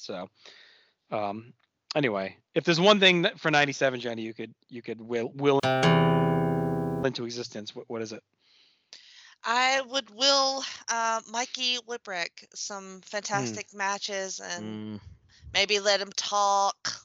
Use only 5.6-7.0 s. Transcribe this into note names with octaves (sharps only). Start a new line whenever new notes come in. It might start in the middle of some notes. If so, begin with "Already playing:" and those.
C3
E2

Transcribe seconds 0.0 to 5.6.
So um anyway, if there's one thing that for 97 Jenny you could you could will will